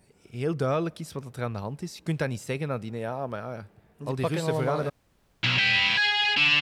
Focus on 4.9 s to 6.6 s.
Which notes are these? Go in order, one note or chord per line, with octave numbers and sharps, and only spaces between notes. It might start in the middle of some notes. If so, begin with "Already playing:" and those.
B1
B4 G5
G#4 G#5
D3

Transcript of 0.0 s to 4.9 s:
heel duidelijk is wat er aan de hand is. Je kunt dat niet zeggen nadien, ja, maar ja, al die Russen vooraan hebben ja.